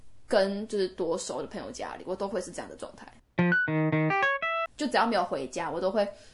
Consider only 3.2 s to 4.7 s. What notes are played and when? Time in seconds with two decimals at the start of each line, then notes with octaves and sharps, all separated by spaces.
3.39 F3
3.52 F#6
3.68 D#3
3.92 D#3
4.10 G4
4.23 C#5
4.42 E5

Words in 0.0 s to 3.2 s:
跟就是多熟的朋友家里，我都会是这样的状态。